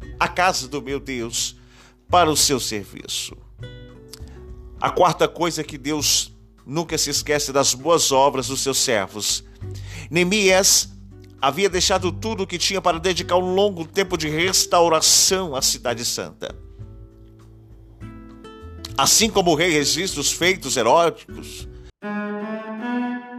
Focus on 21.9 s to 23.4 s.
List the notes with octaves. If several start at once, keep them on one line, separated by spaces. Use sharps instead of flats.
G#3
A3
B3